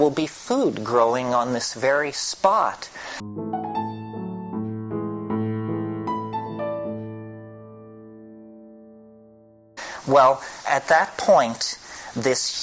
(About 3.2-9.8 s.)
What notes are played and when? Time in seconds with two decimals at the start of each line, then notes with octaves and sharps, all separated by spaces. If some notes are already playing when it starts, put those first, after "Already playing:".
Already playing: G#2
3.36 E3 A3
3.53 F#5
3.64 G#5
3.75 A2 A5
4.13 F#3 A3
4.53 A2
4.91 E3 G#3
5.30 A2
5.68 E3 G#3
6.07 A2 B5
6.33 A5
6.46 E3 A3
6.59 D5
6.85 A2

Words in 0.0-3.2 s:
will be food growing on this very spot.